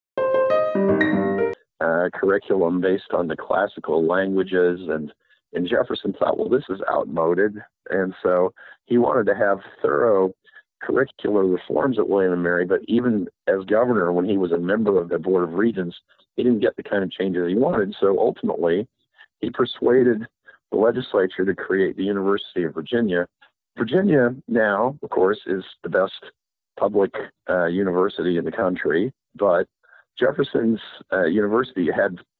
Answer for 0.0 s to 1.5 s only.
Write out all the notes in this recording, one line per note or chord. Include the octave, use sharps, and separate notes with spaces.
C5
C5
D#5
G3
G#1
A#6
G2
A#4